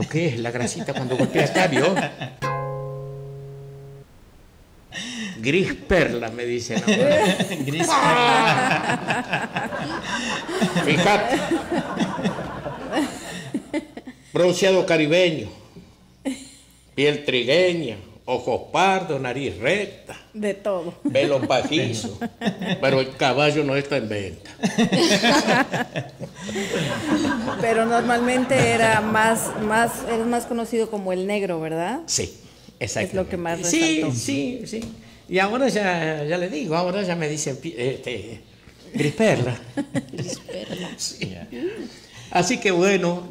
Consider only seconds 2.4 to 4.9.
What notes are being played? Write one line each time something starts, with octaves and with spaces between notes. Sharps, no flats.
C#3 B4 C5 G#5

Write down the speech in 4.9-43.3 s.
Gris perla, me dicen ahora. Gris. Fíjate. Bronceado caribeño. Piel trigueña. Ojos pardos, nariz recta. De todo. Pelo pajizo. Pero el caballo no está en venta. Pero normalmente era más, más, eres más conocido como el negro, ¿verdad? Sí, exacto. Es lo que más Sí, resaltó. sí, sí. Y ahora ya, ya le digo, ahora ya me dicen este, gris perla. Sí. Así que bueno,